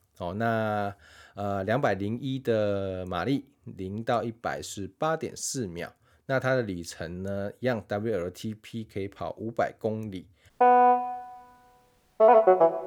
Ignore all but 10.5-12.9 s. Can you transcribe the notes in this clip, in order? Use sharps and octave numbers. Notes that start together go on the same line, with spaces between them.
B3
A3
B3
A3
F#3
E3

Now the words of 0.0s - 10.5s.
哦。那呃，两百零一的马力，零到一百是八点四秒。那它的里程呢，一样 WLTP 可以跑五百公里